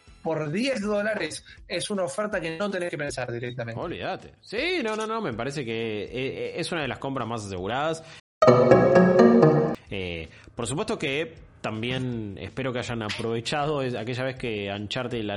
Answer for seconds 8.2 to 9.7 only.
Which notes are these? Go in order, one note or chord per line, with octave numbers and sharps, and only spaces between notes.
D#5
B2 D5
B1 C#5
F#3 C#5
A#3 D5
D#3